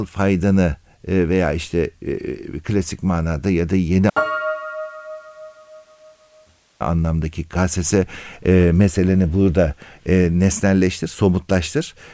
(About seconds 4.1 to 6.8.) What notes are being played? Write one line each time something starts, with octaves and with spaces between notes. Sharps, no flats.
D#5 C#6 F6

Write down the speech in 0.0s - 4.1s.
faydanı e, veya işte e, klasik manada ya da yeni